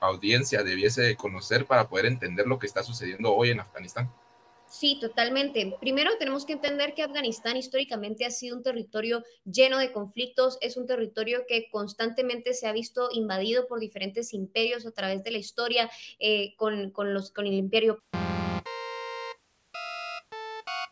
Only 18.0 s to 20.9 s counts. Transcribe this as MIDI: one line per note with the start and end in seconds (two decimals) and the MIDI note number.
18.14 18.59 41
18.14 18.59 44
18.14 18.59 53
18.14 18.59 55
18.66 19.32 70
18.66 19.32 72
19.74 20.18 76
19.74 20.18 77
19.74 20.18 87
20.32 20.60 69
20.67 20.85 77
20.67 20.85 78
20.67 20.85 85
20.67 20.85 87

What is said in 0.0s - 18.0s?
audiencia debiese conocer para poder entender lo que está sucediendo hoy en Afganistán. Sí, totalmente. Primero tenemos que entender que Afganistán históricamente ha sido un territorio lleno de conflictos, es un territorio que constantemente se ha visto invadido por diferentes imperios a través de la historia, eh, con, los, con el imperio